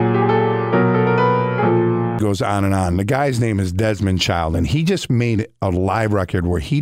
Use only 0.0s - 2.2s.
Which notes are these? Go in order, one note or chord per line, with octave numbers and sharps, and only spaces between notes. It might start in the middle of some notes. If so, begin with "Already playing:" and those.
Already playing: A#2 F#3 G#4
G4
G#4
A4
B2 F#3 A#4
A4
A#4
B4
G#4
A#2 F3 A4